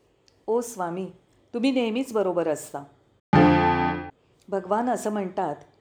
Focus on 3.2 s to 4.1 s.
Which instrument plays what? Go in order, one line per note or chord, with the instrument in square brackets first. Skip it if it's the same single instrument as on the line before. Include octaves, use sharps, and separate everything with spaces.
[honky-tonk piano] F2 D3 F3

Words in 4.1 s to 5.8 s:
भगवान असं म्हणतात